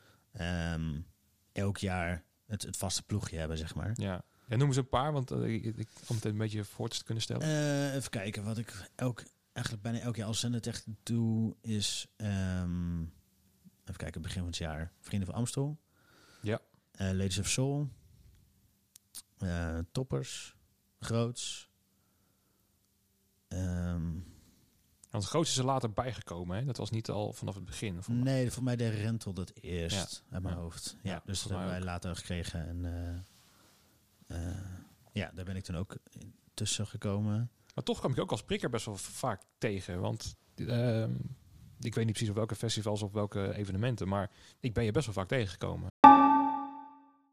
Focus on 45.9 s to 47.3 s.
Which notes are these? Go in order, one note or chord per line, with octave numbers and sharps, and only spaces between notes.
C#4 A5 D6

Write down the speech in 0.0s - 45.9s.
ehm, elk jaar het, het vaste ploegje hebben, zeg maar. Ja. ja noem eens een paar, want eh, ik, ik, om het een beetje voor te kunnen stellen. Eh, even kijken, wat ik elk, eigenlijk bijna elk jaar als zendertech doe, is... ehm, even kijken, begin van het jaar. Vrienden van Amstel. ja. eh, Ladies of Soul. Eh, toppers. Groots. Ehm, Want het grootste is er later bijgekomen, hè? Dat was niet al vanaf het begin. Nee, voor mij de rentel dat eerst uit mijn Ja. hoofd. Ja, Ja, dus dat hebben wij later gekregen. En eh, eh, ja, daar ben ik toen ook tussen gekomen. Maar toch kwam ik ook als prikker best wel vaak tegen. Want ehm, ik weet niet precies op welke festivals of welke evenementen, maar ik ben je best wel vaak tegengekomen.